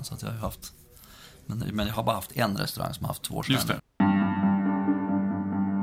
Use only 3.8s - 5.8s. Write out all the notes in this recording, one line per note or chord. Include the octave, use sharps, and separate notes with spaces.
G2
G2
G2
D4
D4
G2
G2
G2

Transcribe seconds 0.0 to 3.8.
Så att jag har haft, men, men jag har bara haft en restaurang som har haft två Just stjärnor.